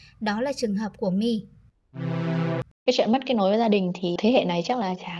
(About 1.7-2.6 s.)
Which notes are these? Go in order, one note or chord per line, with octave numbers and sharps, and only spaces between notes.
C3 E3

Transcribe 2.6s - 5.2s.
cái chuyện mất kết nối với gia đình thì thế hệ này chắc là chả